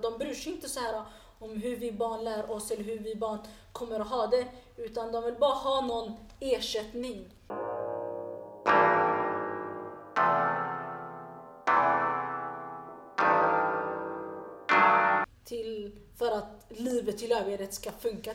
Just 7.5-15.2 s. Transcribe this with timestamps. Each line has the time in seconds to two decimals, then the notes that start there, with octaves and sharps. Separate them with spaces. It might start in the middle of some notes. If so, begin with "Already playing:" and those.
Already playing: A#1 G#2
8.66 G#1 G2 E3 G3 A#3
10.16 E2 C3 F3 A3
11.67 E2 C3 E3 A3
13.18 A1 G2 D#3 G3
14.69 G2 D#3 F#3 A3 D4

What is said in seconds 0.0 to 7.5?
De bryr sig inte så här uh, om hur vi barn lär oss eller hur vi barn kommer att ha det utan de vill bara ha någon ersättning